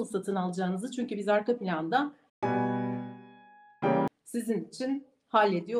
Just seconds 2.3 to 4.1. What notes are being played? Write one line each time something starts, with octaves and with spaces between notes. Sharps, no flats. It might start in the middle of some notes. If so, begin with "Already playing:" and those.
B2 G3 B3 G#5
C#3 E3 G3 A#3 C#4 G5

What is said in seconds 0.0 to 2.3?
satın alacağınızı çünkü biz arka planda